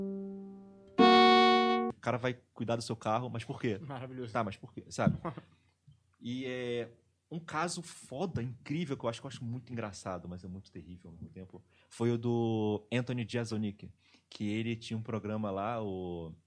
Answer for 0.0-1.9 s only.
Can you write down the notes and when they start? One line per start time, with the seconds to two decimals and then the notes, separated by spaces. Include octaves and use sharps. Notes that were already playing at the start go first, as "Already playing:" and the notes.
Already playing: G3
0.99 A#3 F#4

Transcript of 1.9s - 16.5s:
O cara vai cuidar do seu carro, mas por quê? Maravilhoso. Tá, mas por quê? Sabe? E é um caso foda, incrível, que eu acho que eu acho muito engraçado, mas é muito terrível ao mesmo tempo. Foi o do Anthony Jeselnik, que ele tinha um programa lá, o.